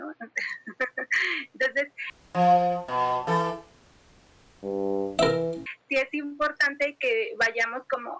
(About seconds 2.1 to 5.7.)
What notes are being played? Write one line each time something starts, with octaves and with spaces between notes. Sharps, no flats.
F3
B2
E3 A4
G2
E3 A#4 E5